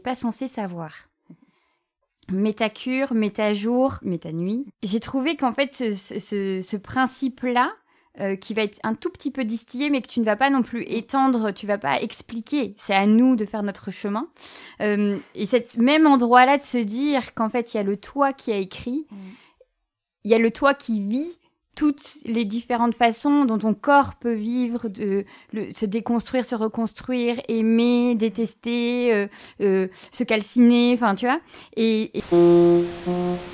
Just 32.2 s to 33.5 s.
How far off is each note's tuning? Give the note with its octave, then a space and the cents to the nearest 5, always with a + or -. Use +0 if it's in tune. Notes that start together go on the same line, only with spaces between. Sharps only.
F3 -25
F3 +30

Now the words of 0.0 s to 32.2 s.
pas censé savoir. Métacure, métajour, métanuit. J'ai trouvé qu'en fait ce, ce principe-là, euh, qui va être un tout petit peu distillé, mais que tu ne vas pas non plus étendre, tu vas pas expliquer. C'est à nous de faire notre chemin. Euh, et cet même endroit-là de se dire qu'en fait, il y a le toi qui a écrit, mm. il y a le toi qui vit, toutes les différentes façons dont ton corps peut vivre, de se déconstruire, se reconstruire, aimer, détester, euh, euh, se calciner, enfin tu vois. Et,